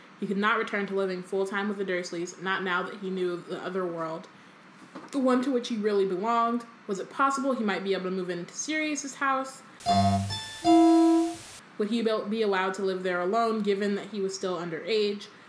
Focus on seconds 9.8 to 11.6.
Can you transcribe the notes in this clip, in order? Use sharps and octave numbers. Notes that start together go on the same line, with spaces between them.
G2 F5
A5
E4 F5